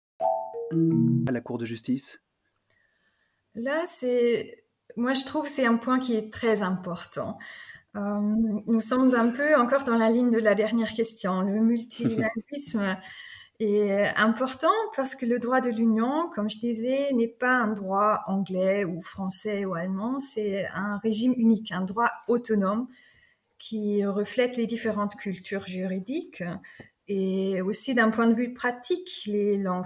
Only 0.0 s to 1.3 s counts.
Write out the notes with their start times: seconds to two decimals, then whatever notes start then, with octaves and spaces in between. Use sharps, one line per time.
0.20 E5 F#5 G5 A5
0.54 A#4
0.71 E3 D#4 E4
0.91 C3 A#3
1.08 C#3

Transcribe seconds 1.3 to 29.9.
à la Cour de justice? Là, c'est, moi, je trouve que c'est un point qui est très important. Euh, nous sommes un peu encore dans la ligne de la dernière question. Le multilinguisme est important parce que le droit de l'Union, comme je disais, n'est pas un droit anglais ou français ou allemand, c'est un régime unique, un droit autonome qui reflète les différentes cultures juridiques. Et aussi d'un point de vue pratique, les langues